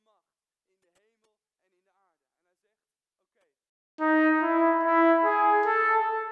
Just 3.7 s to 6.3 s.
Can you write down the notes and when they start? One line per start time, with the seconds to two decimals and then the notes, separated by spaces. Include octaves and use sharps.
4.00 D#4
4.42 E4
4.83 E4
5.25 G#4
5.66 A4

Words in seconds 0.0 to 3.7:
macht in de hemel en in de aarde. En hij oké,